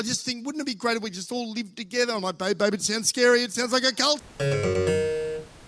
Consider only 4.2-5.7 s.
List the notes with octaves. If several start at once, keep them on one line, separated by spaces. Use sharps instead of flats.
C#3
G#2
F#2
F#2
D#3